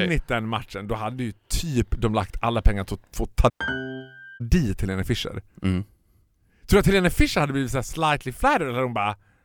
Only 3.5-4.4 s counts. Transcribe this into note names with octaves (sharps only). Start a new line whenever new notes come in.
G6
C3 F#6